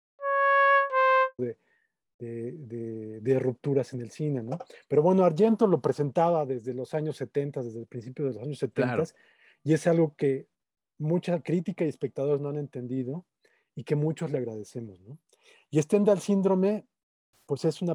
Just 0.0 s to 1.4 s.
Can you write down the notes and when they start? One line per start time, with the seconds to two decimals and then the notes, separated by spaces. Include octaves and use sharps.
0.22 C#5
0.92 C5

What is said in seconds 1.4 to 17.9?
de, de, de, de, rupturas en el cine, ¿no? Pero bueno, Argento lo presentaba desde los años 70, desde el principio de los años 70, claro. y es algo que mucha crítica y espectadores no han entendido y que muchos le agradecemos, ¿no? Y Stendhal Síndrome, pues es una